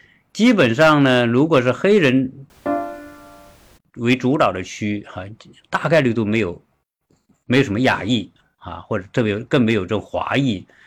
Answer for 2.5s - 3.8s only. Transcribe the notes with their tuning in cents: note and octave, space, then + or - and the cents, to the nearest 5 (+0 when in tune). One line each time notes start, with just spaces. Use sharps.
D4 -5 F4 -25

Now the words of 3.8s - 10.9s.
为主导的区，哈，大概率都没有，没有什么亚裔啊，或者特别更没有这华裔。